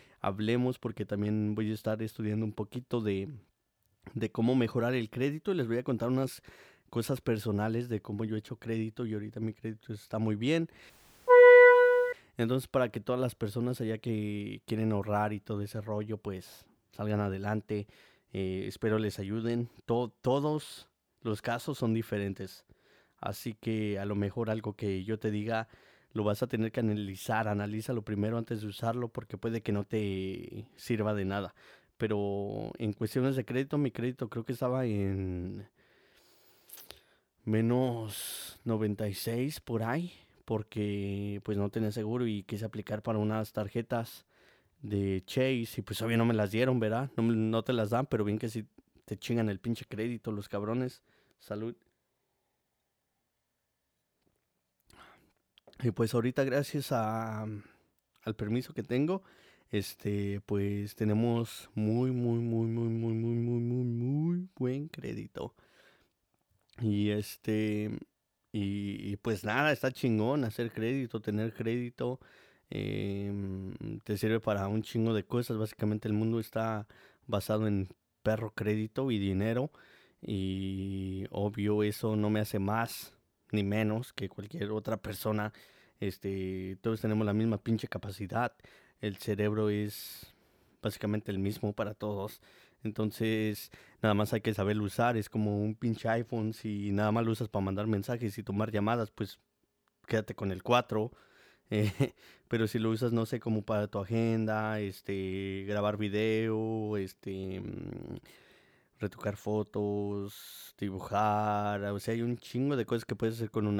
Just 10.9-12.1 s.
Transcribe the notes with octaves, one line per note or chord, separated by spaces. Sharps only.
B4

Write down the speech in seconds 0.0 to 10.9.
hablemos porque también voy a estar estudiando un poquito de, de cómo mejorar el crédito y les voy a contar unas cosas personales de cómo yo he hecho crédito y ahorita mi crédito está muy bien.